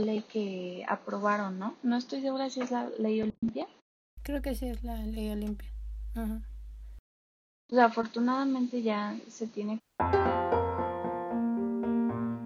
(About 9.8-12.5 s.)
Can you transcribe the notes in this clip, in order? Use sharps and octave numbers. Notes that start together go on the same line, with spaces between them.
F2
G4
F3
F2 A#4
F3
F3
A#3
G3
A#3
A#2